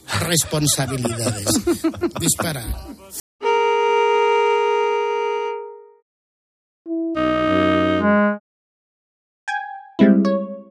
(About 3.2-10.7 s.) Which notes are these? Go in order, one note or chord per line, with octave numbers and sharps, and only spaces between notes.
G#4 A#4
E4
B1 D#4
F#2
G#3
G5 G#5 G#6
G3 G#3 C4 E4
C#5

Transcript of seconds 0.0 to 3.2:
responsabilidades. Dispara.